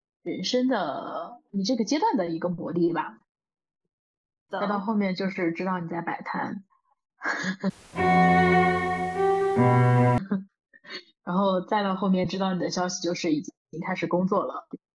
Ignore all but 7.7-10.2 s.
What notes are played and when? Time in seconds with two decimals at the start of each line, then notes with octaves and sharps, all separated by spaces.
7.94 F2 F#4
9.15 G4
9.56 B2